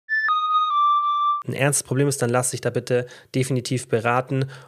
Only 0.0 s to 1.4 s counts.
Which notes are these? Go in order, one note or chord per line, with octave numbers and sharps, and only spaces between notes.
A6
D#6
D#6
D6
D6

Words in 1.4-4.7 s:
ein ernstes Problem ist, dann lass dich da bitte definitiv beraten